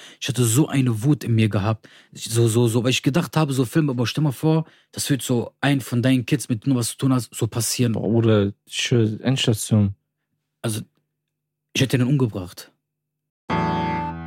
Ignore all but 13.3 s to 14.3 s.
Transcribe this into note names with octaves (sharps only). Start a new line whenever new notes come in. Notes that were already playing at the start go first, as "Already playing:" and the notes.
E2 A2 F#3 D4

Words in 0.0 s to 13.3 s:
Ich hatte so eine Wut in mir gehabt. So, so, so, weil ich gedacht habe, so Film, aber stell mal vor, das wird so ein von deinen Kids, mit denen du was zu tun hast, so passieren. Oder Endstation. Also, ich hätte den umgebracht.